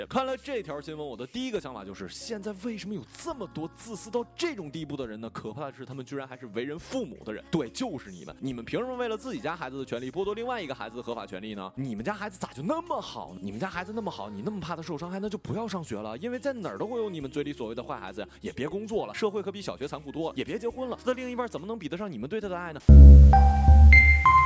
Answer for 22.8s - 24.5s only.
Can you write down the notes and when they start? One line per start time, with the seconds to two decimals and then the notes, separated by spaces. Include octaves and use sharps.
22.89 C#2
23.33 G5
23.68 D2
23.93 C7
24.26 C6